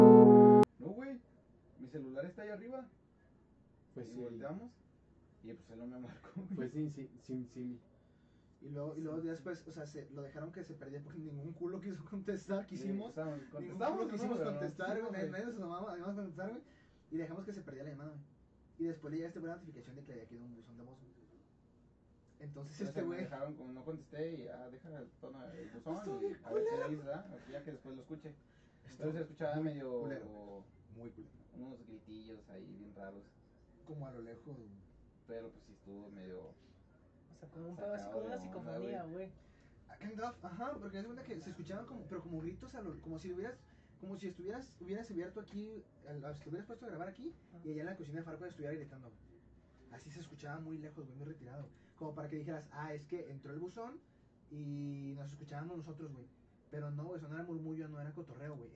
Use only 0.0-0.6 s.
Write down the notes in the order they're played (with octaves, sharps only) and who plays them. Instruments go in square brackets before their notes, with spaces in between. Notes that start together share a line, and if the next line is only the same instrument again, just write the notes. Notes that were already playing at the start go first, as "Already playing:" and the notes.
Already playing: [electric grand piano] B2 G#3 B3 [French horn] A4
[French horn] G#4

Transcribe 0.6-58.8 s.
no, güey, mi celular está ahí arriba. Pues y sí. volteamos y pues él no me marcó. güey. Pues sí, sí, sí, sí. Y luego, y luego después, o sea, se, lo dejaron que se perdiera porque ningún culo quiso contestar, quisimos. Sí, Ningún contestamos, culo quisimos no contestar, güey. Nadie, nos además contestar, güey. Y dejamos que se perdiera la llamada, güey. Y después le llega este buena notificación de que había quedado un buzón de voz, güey. Entonces este sea, me güey. dejaron como no contesté y ya deja el tono del buzón Estuvo y a ver qué dice, ¿verdad? Ya que después lo escuche. Entonces se escuchaba muy medio culero. Muy culero. unos gritillos ahí bien raros. Como a lo lejos, güey. Pero pues sí estuvo medio O sea, como un pedo así, como una psicofonía, güey. Ah, Kind of, ajá, porque es cuenta que se escuchaban como, pero como gritos, a lo- como si hubieras, como si estuvieras, hubieras abierto aquí, te hubieras puesto a grabar aquí, y allá en la cocina de Farco estuviera gritando. Así se escuchaba muy lejos, güey, muy retirado. Como para que dijeras, ah, es que entró el buzón y nos escuchábamos nosotros, güey. Pero no, güey, eso no era murmullo, no era cotorreo, güey.